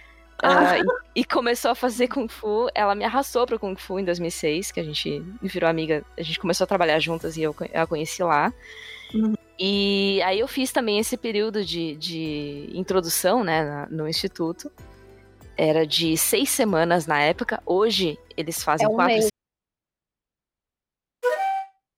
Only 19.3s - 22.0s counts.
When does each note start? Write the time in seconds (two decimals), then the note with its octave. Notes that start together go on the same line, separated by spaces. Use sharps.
21.23 B4
21.30 D#5
21.37 G5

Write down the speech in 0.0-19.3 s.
ah, e, e começou a fazer Kung Fu. Ela me arrastou pro Kung Fu em 2006, que a gente virou amiga. A gente começou a trabalhar juntas e eu a conheci lá. Uhum. E aí eu fiz também esse período de, de introdução, né, na- no instituto. Era de seis semanas na época. Hoje eles fazem É um quatro mês, né?